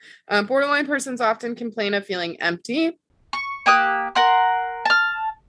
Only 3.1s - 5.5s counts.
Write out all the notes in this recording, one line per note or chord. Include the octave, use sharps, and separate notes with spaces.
C#6
A#3 G4 D#6 F#6
A#4 F#5 C6
A5 F6